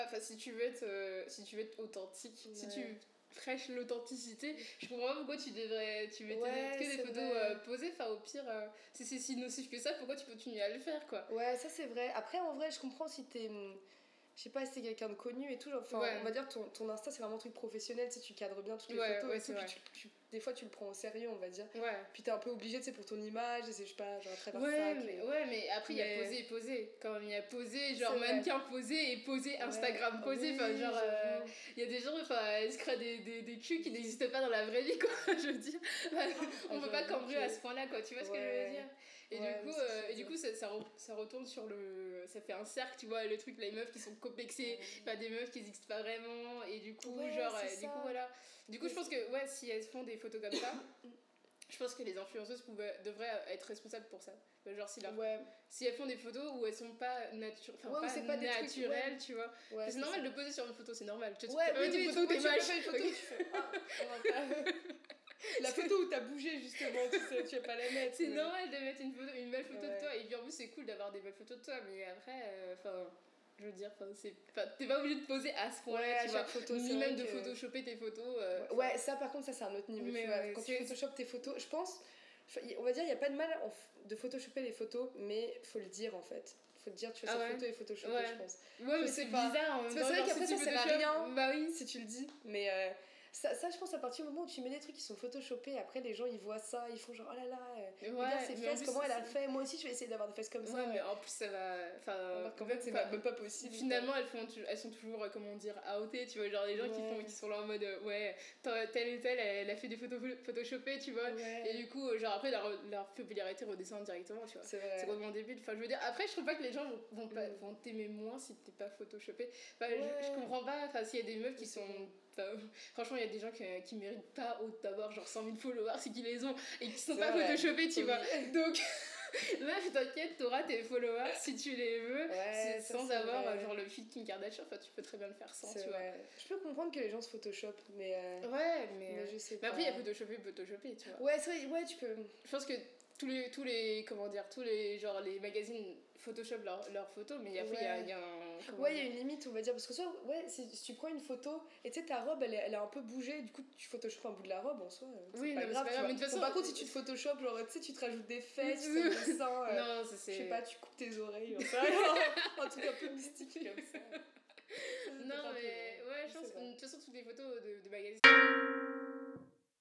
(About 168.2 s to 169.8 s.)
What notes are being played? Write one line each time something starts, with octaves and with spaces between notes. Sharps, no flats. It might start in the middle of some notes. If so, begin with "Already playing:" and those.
C4 C#4 A#4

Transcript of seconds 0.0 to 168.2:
Enfin, si tu veux être, euh, si tu veux être authentique, si Ouais. tu prêches l'authenticité, je comprends pas pourquoi tu devrais. Tu veux Ouais, que des photos euh, posées. Enfin, au pire, euh, si c'est si nocif que ça, pourquoi tu continues à le faire, quoi? Ouais, ça c'est vrai. Après, en vrai, je comprends si t'es. Je sais pas si c'est quelqu'un de connu et tout. Enfin, Ouais. on va dire ton, ton Insta, c'est vraiment un truc professionnel, tu sais, tu cadres bien toutes les Ouais, photos ouais, et tout. Puis tu, tu- des fois, tu le prends au sérieux, on va dire. Puis t'es un peu obligé, tu sais, pour ton image, et c'est, je sais pas, genre travers Ouais, mais, que- ouais, mais après il y a Mais- posé et posé. Quand il y a posé, genre mannequin posé et posé Instagram posé. Oui, Enfin, genre, euh, il y a des gens, enfin, elles se créent des, des, des culs qui n'existent pas dans la vraie vie, quoi. Je veux dire, on peut pas cambrer à ce point-là, quoi. Tu vois ce que je veux dire? Et Ouais, du coup, euh, ça, et du coup ça, ça, re- ça retourne sur le. Ça fait un cercle, tu vois, le truc, les meufs qui sont complexées, pas des meufs qui n'existent pas vraiment. Et du coup, Ouais, genre, euh, du ça. coup, voilà. Du coup, je pense que, ouais, si elles font des photos comme ça. Je pense que les influenceuses pouvaient, devraient être responsables pour ça. Genre, si, leur- Ouais, si elles font des photos où elles sont pas, trucs, naturelles, tu vois. c'est normal de poser sur une photo, c'est normal. Tu, tu Ouais, peux oui, oui, une tu photo tu tu La photo où t'as bougé justement, tu sais, tu vas pas la mettre. C'est mais- normal de mettre une, photo, une belle photo Ouais. de toi. Et puis en plus, c'est cool d'avoir des belles photos de toi. Mais après, euh, enfin, je veux dire, t'es pas obligé de poser à ce point-là, Ouais, tu vois. photo, Ni même de que- photoshopper tes photos. euh, Ouais, ça par contre, ça c'est un autre niveau. Mais tu vois. ouais, Quand tu photoshopes tes photos, je pense, on va dire, il n'y a pas de mal de photoshopper les photos, mais faut le dire en fait. Faut te dire, tu vois, Ah ouais. photo est photoshopée, Ouais. je pense. Ouais, mais c'est bizarre C'est vrai qu'après, si ça sert à rien. Bah oui. Si tu le dis, mais euh, ça, ça, je pense, à partir du moment où tu mets des trucs qui sont photoshopés, après les gens ils voient ça, ils font genre, oh là là, euh, Ouais, regarde ses en fesses, plus, comment elle a fait. Moi aussi, je vais essayer d'avoir des fesses comme ça. Ouais, mais en plus, ça va. Enfin, qu'en fait, c'est même pas possible. Finalement, elles, font, elles sont toujours, euh, comment dire, outées, tu vois, genre les gens qui, font, qui sont là en mode, euh, ouais, telle et telle, elle, a fait des photos photoshopées, tu vois. Et du coup, euh, genre après, leur, leur popularité redescend directement, tu vois. C'est vrai. C'est complètement débile. Enfin, je veux dire, après, je trouve pas que les gens vont, vont, pas- Mm. vont t'aimer moins si t'es pas photoshopé. Enfin, je, je comprends pas. Enfin, s'il y a des meufs qui sont. Franchement, il y a des gens qui, qui méritent pas au- d'avoir genre 100 000 followers et qui les ont et qui sont C'est pas photoshopés, tu Oui. vois. Donc, meuf, t'inquiète, t'auras tes followers si tu les veux. Ouais, c'est- ça, sans c'est avoir vrai. genre le feed Kim Kardashian. Enfin, tu peux très bien le faire sans, C'est tu vois. Je peux comprendre que les gens se photoshopent, mais, euh, Ouais, mais. mais je sais Mais après, il y a photoshopé, photoshopé, tu vois. Ouais, c'est vrai, ouais, tu peux. Je pense que tous les, tous les, comment dire, tous les, genre, les magazines Photoshop leurs leurs photos, mais après, il y a- Ouais. il y, a un. Ouais, il y a une limite, on va dire. Parce que ça, ouais, si, si tu prends une photo et tu sais, ta robe, elle, elle a un peu bougé, du coup, tu photoshopes un bout de la robe en soi. euh, Oui, pas non, mais grave. pas mais de toute façon- par contre, si tu te photoshopes, genre, tu sais, tu te rajoutes des fesses, Oui. des seins, euh, Non, je sais pas, tu coupes tes oreilles, rien. un truc un peu mystique comme ça. Non, mais ouais, je pense que de toute façon, toutes les photos de, de magazines